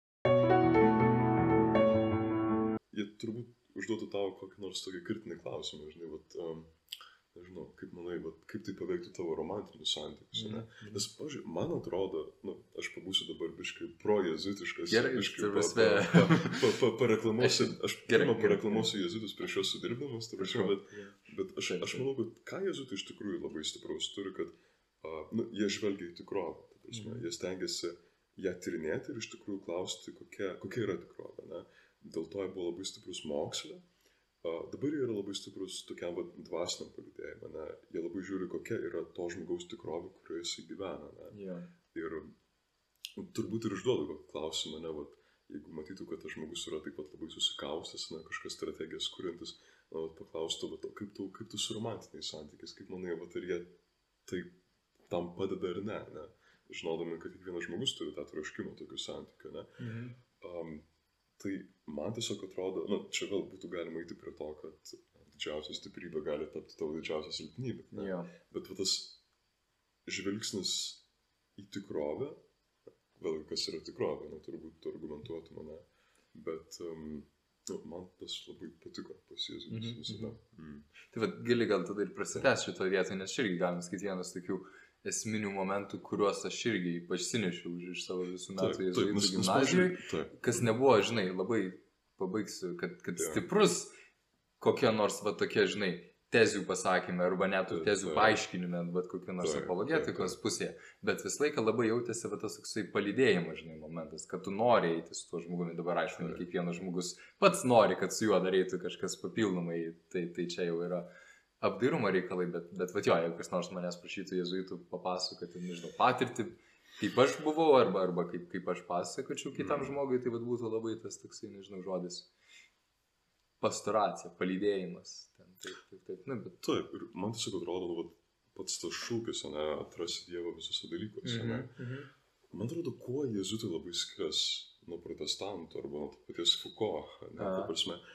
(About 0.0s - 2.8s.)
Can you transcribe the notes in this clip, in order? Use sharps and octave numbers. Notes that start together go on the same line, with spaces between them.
B2 C#5
E4
F#4
E2
A4
A3
B2 A4
E4
E2
A4
A3
A3 C#5
A2
A2
E4
A3